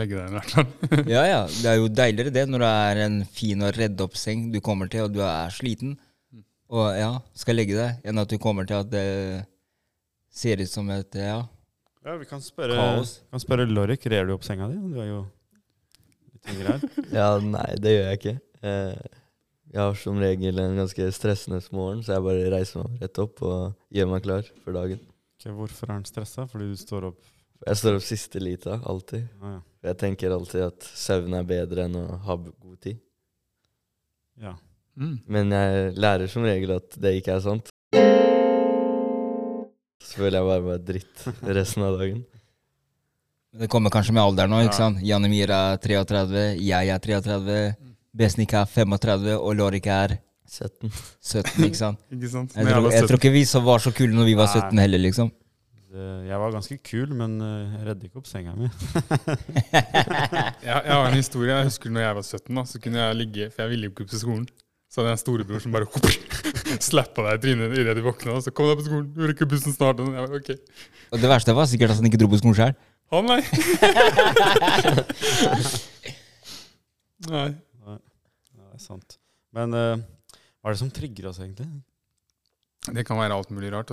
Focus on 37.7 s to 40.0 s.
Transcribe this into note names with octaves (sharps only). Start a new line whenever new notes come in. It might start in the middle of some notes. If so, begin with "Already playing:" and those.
G#3 A#3 C4 A4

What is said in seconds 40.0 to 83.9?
Så føler jeg bare meg dritt resten av dagen. Det kommer kanskje med alderen nå, ikke Ja. sant? Janemir er 33, jeg er 33, Besnik er 35, og Lorik er 17. 17, ikke sant? Ikke sant? Jeg tror, jeg tror ikke vi så var så kule når vi var Nei. 17 heller, liksom. Jeg var ganske kul, men eh, jeg redder ikke opp senga mi. Jeg, jeg har en historie. Jeg husker når jeg var 17, da, så kunne jeg ligge For jeg ville jo ikke på skolen. Så hadde jeg en storebror som bare slappa deg i trynet idet du våkna. Og så kom deg på skolen, du rekker bussen snart. Og jeg bare, ok. Og det verste var sikkert at han ikke dro på skolen sjøl. Han, nei. nei. Sant. Men uh, hva er det som trigger oss, egentlig? Det kan være alt mulig rart.